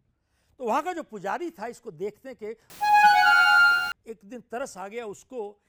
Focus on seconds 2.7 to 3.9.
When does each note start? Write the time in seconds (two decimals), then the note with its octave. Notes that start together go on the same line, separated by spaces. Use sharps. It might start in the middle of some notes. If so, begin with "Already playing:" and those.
2.82 G#5
2.93 G#5
3.04 F#6
3.14 F#5
3.25 F6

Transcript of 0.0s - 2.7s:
तो वहाँ का जो पुजारी था, इसको देखने के